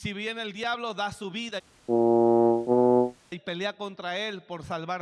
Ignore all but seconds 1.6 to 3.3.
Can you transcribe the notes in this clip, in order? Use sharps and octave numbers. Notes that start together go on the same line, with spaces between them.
A#2
B2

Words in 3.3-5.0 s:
y pelea contra él por salvar